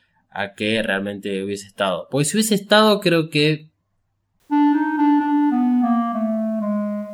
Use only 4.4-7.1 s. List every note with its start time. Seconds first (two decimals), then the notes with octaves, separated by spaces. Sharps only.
4.51 D4
4.74 D#4
4.98 D4
5.20 D4
5.52 B3
5.82 A#3
6.14 A3
6.61 G#3